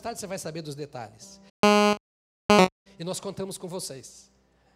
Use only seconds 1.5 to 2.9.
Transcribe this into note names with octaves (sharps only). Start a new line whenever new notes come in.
G#3
G#3
F#3